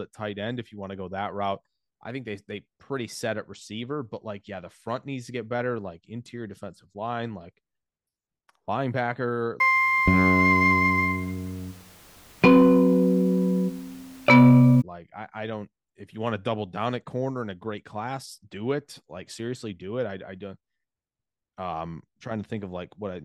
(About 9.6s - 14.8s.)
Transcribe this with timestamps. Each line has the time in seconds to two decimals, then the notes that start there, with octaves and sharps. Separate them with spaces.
9.61 C6
10.07 F#2
12.44 F#3 C4 B4
14.28 C3 B3 D5